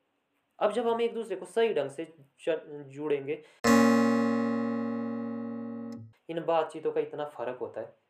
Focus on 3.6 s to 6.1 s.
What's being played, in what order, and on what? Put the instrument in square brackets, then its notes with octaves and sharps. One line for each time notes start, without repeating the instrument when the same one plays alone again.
[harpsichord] A#2 C#4